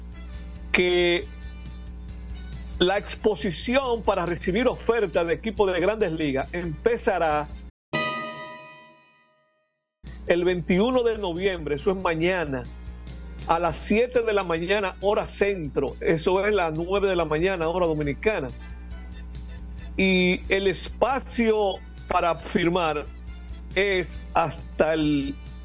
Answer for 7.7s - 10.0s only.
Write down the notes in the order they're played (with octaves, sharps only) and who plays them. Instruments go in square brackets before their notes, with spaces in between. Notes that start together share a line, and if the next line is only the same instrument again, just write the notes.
[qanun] D#5 B5